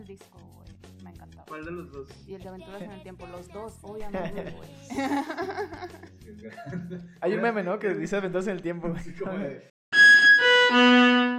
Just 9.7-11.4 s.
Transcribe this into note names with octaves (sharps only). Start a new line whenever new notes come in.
G#6
B4
B3